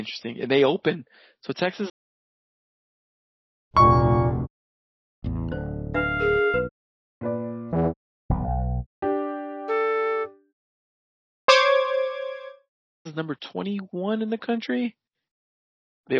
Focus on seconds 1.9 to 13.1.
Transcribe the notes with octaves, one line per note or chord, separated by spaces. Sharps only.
F1 D2 A#2 C#6
A1 E2
D1 D3 C5
D4 B4 E5 F5
G#4 A#4
B1 B4
A#2 B4 D5
E2 E3
D#1 B1 B3
B1
D4 G4
A4
C5 C#5 D6 G#6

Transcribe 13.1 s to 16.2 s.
is number 21 in the country. They